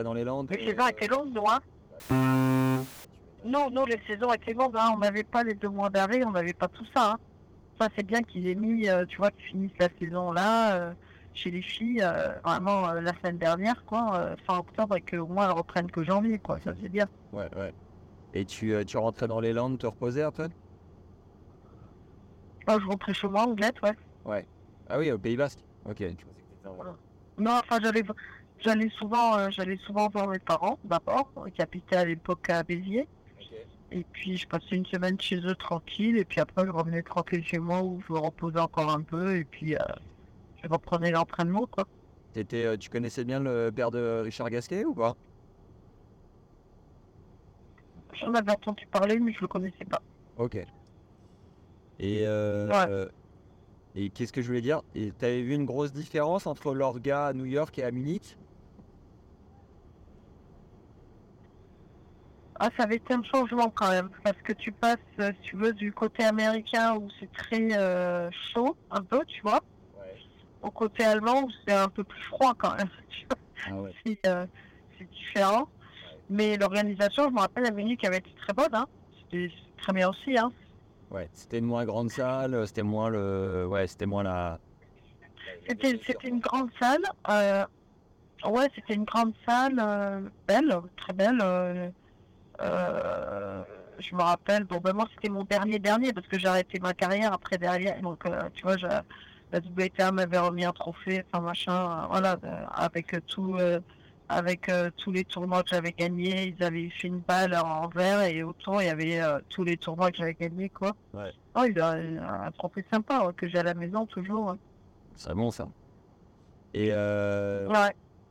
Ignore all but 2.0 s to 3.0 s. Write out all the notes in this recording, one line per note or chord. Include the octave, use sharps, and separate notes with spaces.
C3